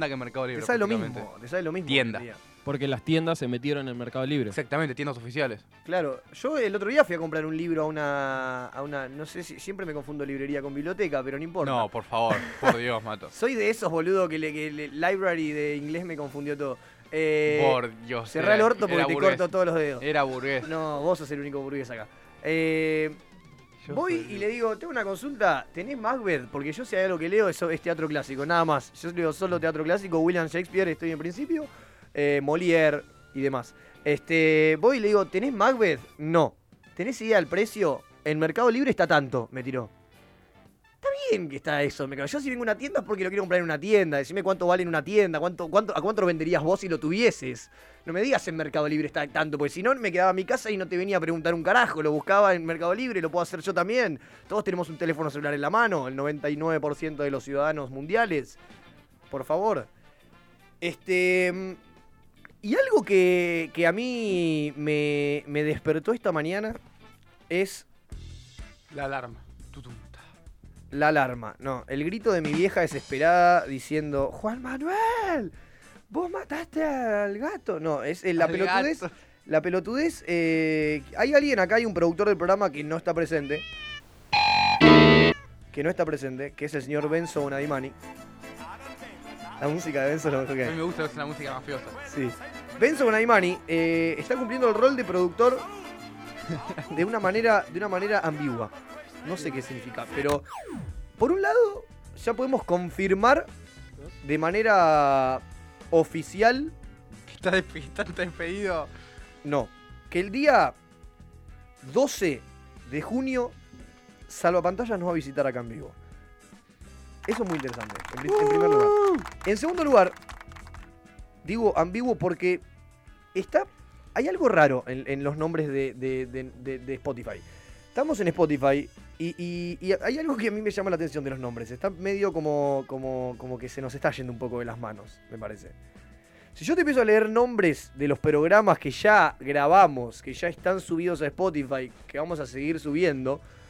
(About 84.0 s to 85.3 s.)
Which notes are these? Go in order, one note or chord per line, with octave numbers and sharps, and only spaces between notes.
G5 G#5
D#2 A3 B3 D#4 E4 G#4